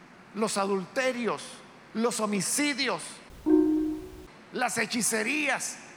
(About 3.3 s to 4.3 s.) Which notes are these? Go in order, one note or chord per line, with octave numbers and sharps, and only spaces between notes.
D#4 F4 F#4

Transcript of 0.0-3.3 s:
los adulterios, los homicidios,